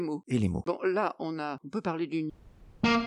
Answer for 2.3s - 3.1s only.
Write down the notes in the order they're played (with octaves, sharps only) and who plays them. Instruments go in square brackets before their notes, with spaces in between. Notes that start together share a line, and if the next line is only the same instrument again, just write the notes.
[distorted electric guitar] A#3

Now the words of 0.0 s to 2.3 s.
mots. Et les mots. Bon, là, on a, on peut parler d'une